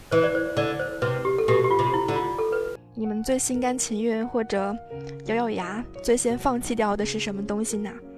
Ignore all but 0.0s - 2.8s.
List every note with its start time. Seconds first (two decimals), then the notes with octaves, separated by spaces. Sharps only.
0.11 E3 C5
0.24 D5
0.35 C5
0.57 D3 D5
0.80 C5
1.02 C3 B4
1.25 G4
1.38 A4
1.48 B2 G4
1.64 G4
1.71 F4
1.79 C3
1.94 E4
2.08 D3
2.16 F4
2.39 A4
2.52 B4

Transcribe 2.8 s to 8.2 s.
你们最心甘情愿或者咬咬牙，最先放弃掉的是什么东西呢？